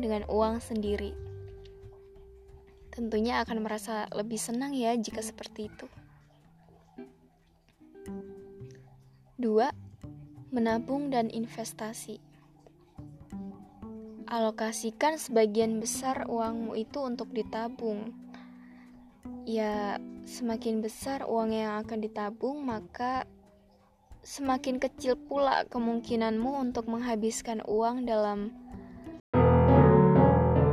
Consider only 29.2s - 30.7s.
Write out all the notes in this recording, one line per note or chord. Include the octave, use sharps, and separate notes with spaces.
E1 B3
C#4
D2 D3 F#3 B3
E1 C#4
D3 D4